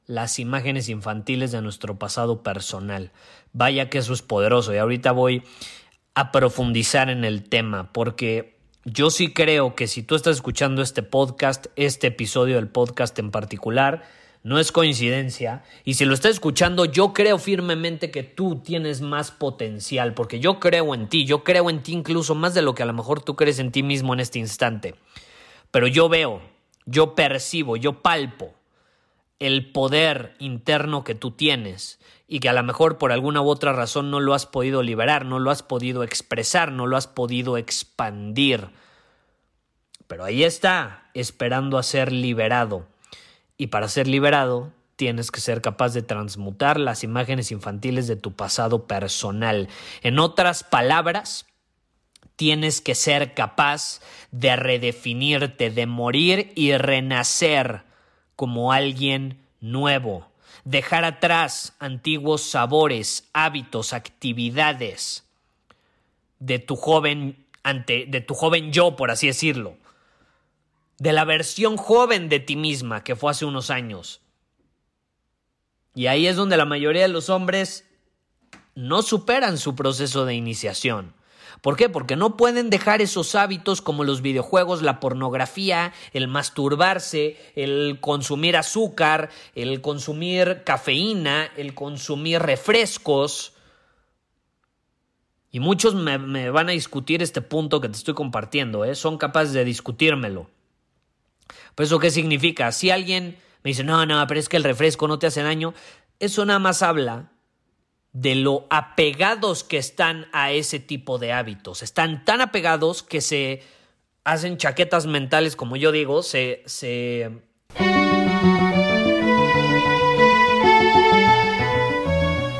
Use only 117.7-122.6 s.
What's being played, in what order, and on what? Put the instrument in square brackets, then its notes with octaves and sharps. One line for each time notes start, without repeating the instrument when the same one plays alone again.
[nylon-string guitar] G3 [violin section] F#4
[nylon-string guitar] D4
G3
[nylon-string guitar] F#3 [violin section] F#4
[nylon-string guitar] F#3
F#3
[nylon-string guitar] F#3 [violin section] D5
[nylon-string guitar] A3
E4
[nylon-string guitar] A3 [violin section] B4
[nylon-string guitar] D3
D3
D4
D3
D3
[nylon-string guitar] A3 [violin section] B4
[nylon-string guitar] A3
A3
[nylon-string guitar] F#4 [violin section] A4
[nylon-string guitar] F#4
F#4
G3
B2
G3
[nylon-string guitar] B2 [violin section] B4
[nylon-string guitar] B2
D4
[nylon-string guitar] E2 [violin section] C#5
[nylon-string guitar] D4
B2